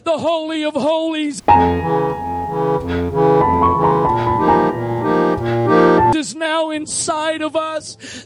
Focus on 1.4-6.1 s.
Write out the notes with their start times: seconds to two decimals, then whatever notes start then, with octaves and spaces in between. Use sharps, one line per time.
1.48 F2 G#5 A#5
1.79 C#3 E3
2.12 F2
2.44 C#3 E3
2.76 F2
3.09 C#3 E3
3.41 F2 A5 B5
3.61 B5 C#6
3.73 C#3 E3
3.83 A#5 C6
4.04 A#2 A5 B5
4.27 A5 B5
4.37 F3 A#3 D#4 G4
4.48 G#5 A#5
4.70 A#2
5.01 F3 A#3 D#4 G4
5.34 A#2
5.66 F3 A#3 D#4 G4
5.97 A#2 A5